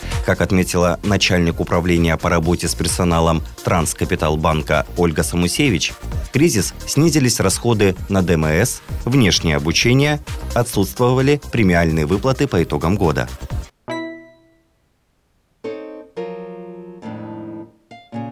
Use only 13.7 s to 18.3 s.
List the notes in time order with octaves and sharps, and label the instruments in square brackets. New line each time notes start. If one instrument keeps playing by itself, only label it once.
[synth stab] B2 E4 B6
[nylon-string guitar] C4 D#4 A4 C5 C#5
F3 F#3 F4 A#4
F2 A2 D#3 G#3 D4
F5
A#2 C#3 G#4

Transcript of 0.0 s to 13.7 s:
Как отметила начальник управления по работе с персоналом Транскапиталбанка Ольга Самусевич, кризис снизились расходы на ДМС, внешнее обучение, отсутствовали премиальные выплаты по итогам года.